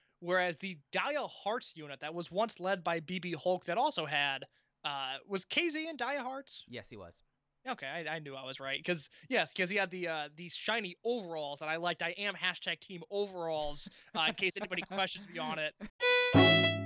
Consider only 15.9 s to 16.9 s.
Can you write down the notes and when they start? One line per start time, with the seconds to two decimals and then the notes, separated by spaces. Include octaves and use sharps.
16.01 B4
16.34 G#2 E3 C#4 F#4 E5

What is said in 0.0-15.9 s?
whereas the Dia Hearts unit that was once led by BB Hulk that also had uh, was KZ in Dia Hearts. Yes, he was. Okay, I, I knew I was right because yes, because he had the uh, these shiny overalls that I liked. I am hashtag team overalls. Uh, in case anybody questions me on it,